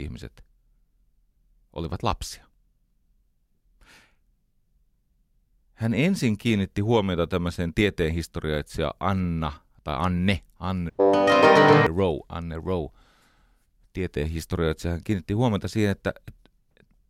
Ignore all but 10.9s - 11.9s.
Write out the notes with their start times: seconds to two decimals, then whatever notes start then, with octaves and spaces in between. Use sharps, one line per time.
10.99 G2
11.13 B3
11.27 C4 F4 D#5
11.42 D#3 G3 D#4 A#4
11.55 D3 A#4 B5
11.68 A#2 D3 D#3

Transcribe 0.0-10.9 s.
ihmiset olivat lapsia. Hän ensin kiinnitti huomiota tämmöiseen tieteenhistorioitsija Anna, tai Anne, Anne